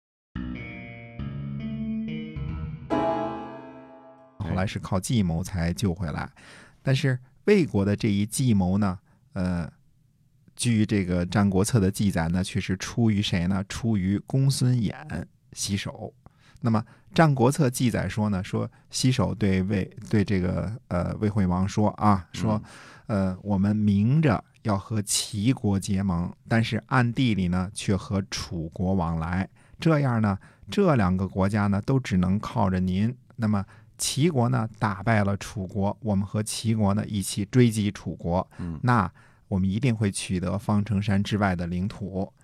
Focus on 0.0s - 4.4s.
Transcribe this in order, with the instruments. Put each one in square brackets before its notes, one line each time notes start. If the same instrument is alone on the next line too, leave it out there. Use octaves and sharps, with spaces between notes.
[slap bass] B1
A#2
C#2
A3
D#3
C2
D#2
[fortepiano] C3 A3 E4 G#4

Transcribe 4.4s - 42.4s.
后来是靠计谋才救回来。但是魏国的这一计谋呢，呃，据这个《战国策》的记载呢，却是出于谁呢？出于公孙衍洗手。那么，《战国策》记载说呢，说西首对魏对这个呃魏惠王说啊，说呃我们明着要和齐国结盟，但是暗地里呢却和楚国往来，这样呢这两个国家呢都只能靠着您。那么齐国呢打败了楚国，我们和齐国呢一起追击楚国，那我们一定会取得方城山之外的领土。